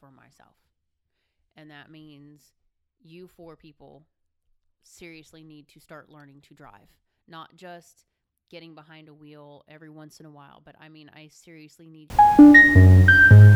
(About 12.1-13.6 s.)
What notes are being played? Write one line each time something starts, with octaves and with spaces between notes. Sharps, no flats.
G#5
D4
A#6
F#2
G6
G#2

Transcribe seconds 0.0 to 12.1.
for myself. And that means you four people seriously need to start learning to drive, not just getting behind a wheel every once in a while, but I mean, I seriously need